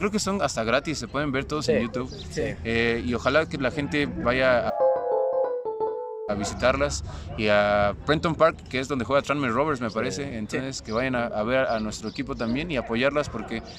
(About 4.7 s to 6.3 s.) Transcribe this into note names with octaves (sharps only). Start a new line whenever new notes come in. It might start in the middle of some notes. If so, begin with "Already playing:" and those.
Already playing: D5 E5 F5 G#5
C5
B4
A4
C5
B4
A4
A4
B4